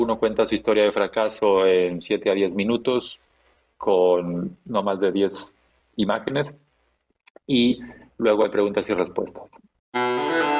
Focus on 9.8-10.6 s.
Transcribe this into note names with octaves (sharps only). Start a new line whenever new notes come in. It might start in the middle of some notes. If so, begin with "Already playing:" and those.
B2
D3
E3
D3